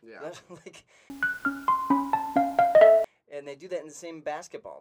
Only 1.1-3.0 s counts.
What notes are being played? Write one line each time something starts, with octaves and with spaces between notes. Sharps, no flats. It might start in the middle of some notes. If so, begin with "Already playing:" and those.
Already playing: C#4
F#6
C#4 F6
C6
C#4 B5
A5
C#4 F5
F5
D#5
A4 E5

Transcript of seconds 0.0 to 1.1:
Yeah. Like,